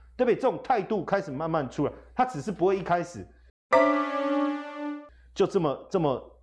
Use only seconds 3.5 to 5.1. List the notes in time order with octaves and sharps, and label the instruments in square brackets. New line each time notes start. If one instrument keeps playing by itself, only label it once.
[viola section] C#4 [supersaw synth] D4 [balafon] C5 E5 A#5 [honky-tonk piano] D6 B6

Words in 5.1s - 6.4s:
就这么这么。